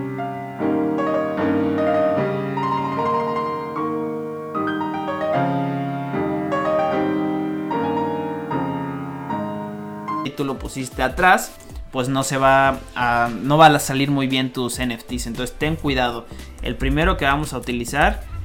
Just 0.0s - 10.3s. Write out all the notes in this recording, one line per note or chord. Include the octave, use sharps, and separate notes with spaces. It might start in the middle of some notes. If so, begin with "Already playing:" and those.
Already playing: C3 G3 C#4
F5
G#2 D#3 G3 A#3 C#4
C#5
D#5
C#5
G2 D#3 A#3 C#4
D#5
F5
D#5
C#3 G3 C#4
A#5
C6
A#5
C6
A#5
C6
G#2 D#3 A#3 A#5
C6
A#5
C6
A#5
C6
G#2 D#3 A#3 C#6
G#2 D#3 G3 D#6
G6
A#5
G5
C#5
D#5
C#3 F3 C4 F5
F2 D#3 G3
C#5
D#5
G5
G#2 D#3 G3 C4 G5
G2 D#3 A#3 C#4 A#5
G#5
A#5
F2 C#3 F3 C4 A#5
G#2 D#3 G#3 A#5
D#3 C6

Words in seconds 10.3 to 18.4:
y tú lo pusiste atrás, pues no se va a no a salir muy bien tus NFTs. Entonces ten cuidado. El primero que vamos a utilizar